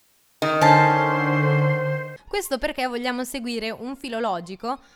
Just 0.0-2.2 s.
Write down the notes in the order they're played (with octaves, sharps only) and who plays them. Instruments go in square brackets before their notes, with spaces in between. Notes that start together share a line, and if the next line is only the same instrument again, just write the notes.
[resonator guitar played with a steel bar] D#3
[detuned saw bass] D3 [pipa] C#4 A5 [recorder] C5